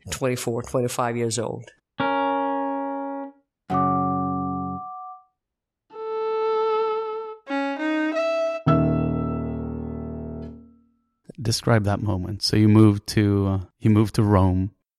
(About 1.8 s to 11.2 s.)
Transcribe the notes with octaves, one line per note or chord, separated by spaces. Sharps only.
C#4 A#4
F#2 C#3 F#5 D6
A4
C#4
D#4
E5
D#1 D#3 E5 E6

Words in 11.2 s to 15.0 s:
Describe that moment. So you moved to, uh, you moved to Rome.